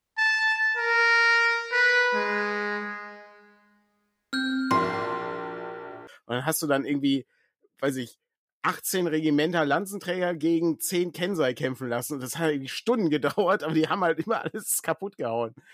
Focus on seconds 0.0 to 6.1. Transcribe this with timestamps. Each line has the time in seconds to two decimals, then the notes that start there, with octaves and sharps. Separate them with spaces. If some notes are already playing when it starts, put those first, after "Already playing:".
0.18 A5
0.77 A#4
1.72 B4
2.14 G#3
4.33 C4 F6 G6
4.71 A#1 F#4 A#4 E5 C6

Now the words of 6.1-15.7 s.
Und dann hast du dann irgendwie, weiß ich, 18 Regimenter Lanzenträger gegen 10 Kensei kämpfen lassen. Und das hat irgendwie Stunden gedauert, aber die haben halt immer alles kaputt gehauen.